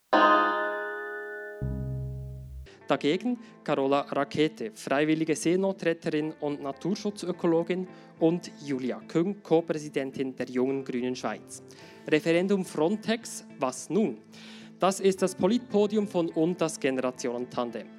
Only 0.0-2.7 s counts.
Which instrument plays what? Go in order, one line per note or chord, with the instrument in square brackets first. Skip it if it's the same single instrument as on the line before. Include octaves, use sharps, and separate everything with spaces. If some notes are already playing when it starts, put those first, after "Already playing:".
[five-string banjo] G#3 D#4 F4 [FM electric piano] F#6 A6
[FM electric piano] C2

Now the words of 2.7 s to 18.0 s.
Dagegen Carola Rakete, freiwillige Seenotretterin und Naturschutzökologin und Julia Küng, Co-Präsidentin der Jungen Grünen Schweiz. Referendum Frontex, was nun? Das ist das Politpodium von und das Generationentandem.